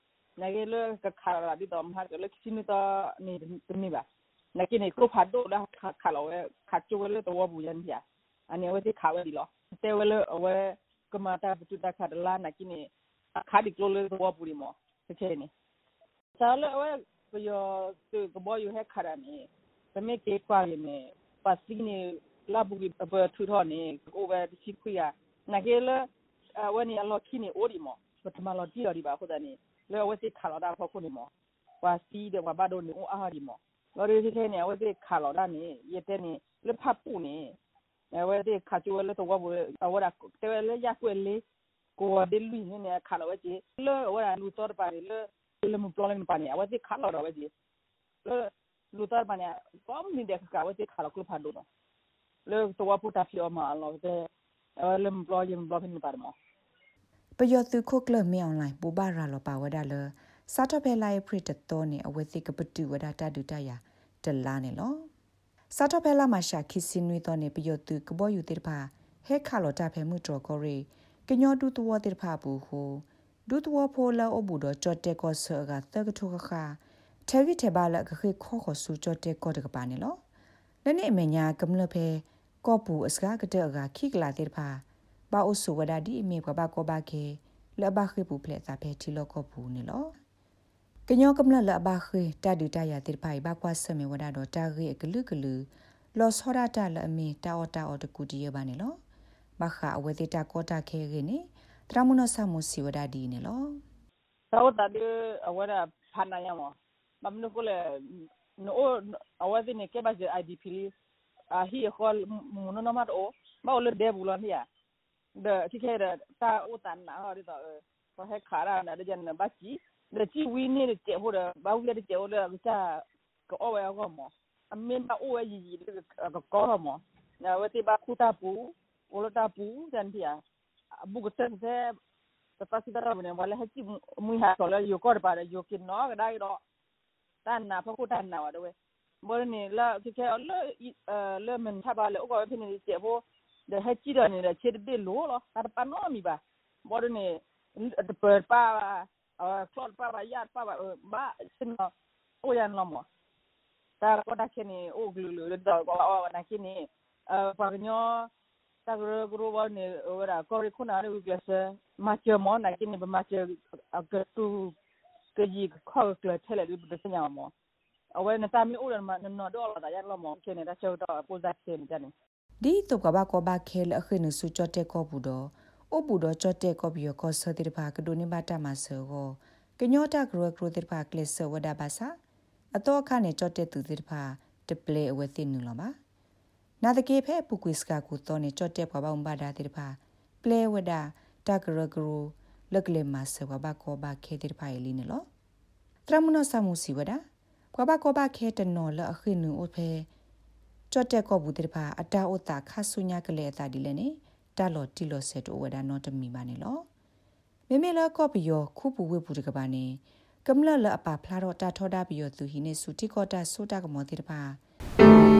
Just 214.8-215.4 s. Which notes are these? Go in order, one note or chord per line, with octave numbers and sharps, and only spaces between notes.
G1 F#2 D#3 G3 A3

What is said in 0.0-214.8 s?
နဂေလကခါလာဒီတော့မဟာကလခိနီတာနေနေပါ lakini ko phado la khalawe khachwele to wabu yan ya ani we ti khawe dilo te wele we kamata butu da khadla nakini khadi klole to wabu limo teche ni sala we yo to gbo you he kharani tame ke kwa ni pasi ni labu bi ba thu tho ni ko ba ti khu ya nakele we ni alo kini ori mo batma lo ti ori ba khudani le we ti khala da pho khuni mo wa si de wa ba do ni o ahari mo Lorikene awede kalorani yeteni lepapuni awede kachuele to wabu awara tewele yakwele ko de lui ne kalawaje le awara lutor pare le le mu problem pani awade kalor awade le lutor pani kom ni de ka awade kalakul phadu no le to wabu ta fio ma lo de le mu problem problem ni parmo ပယောသူခုကလမြောင်းလိုက်ပူပါရလောပါဝဒါလောစာတော့ဖဲလိုက်ဖရစ်တတော်နေအဝဲသိကပတူဝဒတာဒူတယာတလာနေလောစာတော့ဖဲလာမရှာခိစင်းနွေတော်နေပယောသူကဘောယူတေပါဟဲခါလောတာဖဲမှုတော်ကိုရီကညောဒူတဝတေပါဘူးဟုဒူတဝဖိုလာအဘူတော်ချော့တဲကောဆာကတကထုခခထဲရီထဲပါလကခေခေါခေါဆူချော့တဲကောတကပါနေလောနနေအမညာကမလဖဲကောပူအစကားကတဲ့ကခိကလာတေပါဘာအိုဆူဝဒဒီအမေကဘာကောဘာကေလဘခိပူဖလက်တာဖဲတီလောကောပူနေလောကညောကမလလဘခေတာဒူတရတိဖိုင်ဘကွာဆမေဝဒတော့တာရေကလူကလူလောစောရတာလအမီတာအော်တာအော်တကူတီရပါနေလောဘခအဝေတိတာကောတာခဲရနေတရမနဆမှုစီဝဒဒီနေလောသောတာဒီအဝရဖာနာယမမမနကိုလေနို အဝဒီနေကေဘဇ IDP အာဟီခေါ်မနနမတ်အိုမောလဒေဘူလန်ယာဒတိခဲတာအိုတန်နာဟောဒီတော့ဟဲခါရာနာဒဂျန်ဘတ်ကြီး da ci wini da ce hura ba wuya da ce hura bisa ka owa ya gomo amin ba owa yi yi da ka koro mo na wati ba kuta pu wala ta pu dan dia bu ko tan se ta ta si dara ne wala haji mu ha to la yo kor ba da yo kin no ga dai ro tan na pa ku tan na wa do we bo ne la ki ke la la men ta ba le o ko pin ni ce bo da haji da ne da ce de lo lo ta pa no mi ba bo ne ta pa flot para yat para ba sino uyan lomo tar ko dakini o glulu do ko o nakini parnyo tagro grubo ne ora kore kuna ne ugyase mache mo nakini ba mache agatu keji ko to tele du de sanya mo awe na tami uyan ma no do la ya lomo kene da chew do ko dakini jani ဒီတော့ကဘာကဘာခဲလအခင်းစုချတဲ့ကောဘူးတော့အိုဘူတော့ချတဲ့ကောဘီယောကောဆတိဘာကဒိုနေဘာတာမဆောကိုကညောတာဂရဂရတိဘာကလစ်ဆဝဒဘာစာအတော့ခနဲ့ချတဲ့သူတိဘာတပလေအဝသိနူလပါနာတကေဖဲပုကွိစကကူတော့နေချတဲ့ဘဘာုံဘာဒါတိဘာပလေဝဒတာဂရဂရလကလေမဆဝဘာကောဘာခေတိဘာလီနေလောတရမနောဆမှုစီဝဒဘဘာကောဘာခေတနော်လအခင်းနူအိုဖဲချတဲ့ကောဘူးတိဘာအတာအိုတာခဆုညာကလေအတာဒီလေနေတာလော်တီလော်ဆက်တိုဝဒါနောတမီပါနေလောမေမေလာကော့ပီယောခုပူဝေပူတကပါနေကမလလအပါဖလာတော့တာထောတာပီယောသူဟိနေစုတိကောတာဆိုတာကမောတိတပါ